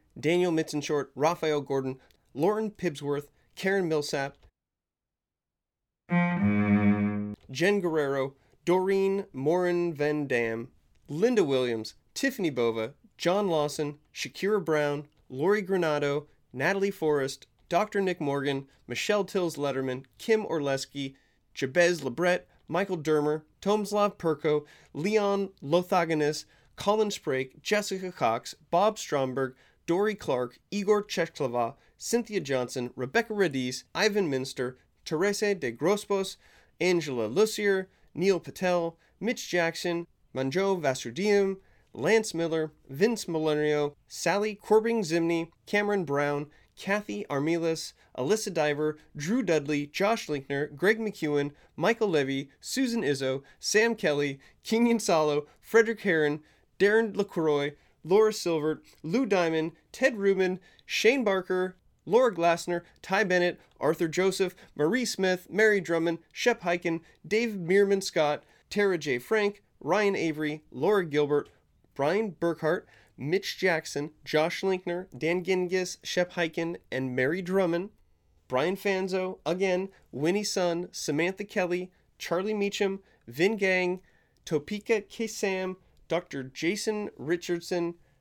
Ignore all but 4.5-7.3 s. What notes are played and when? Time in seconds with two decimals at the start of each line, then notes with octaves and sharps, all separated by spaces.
6.10 F3
6.40 G#2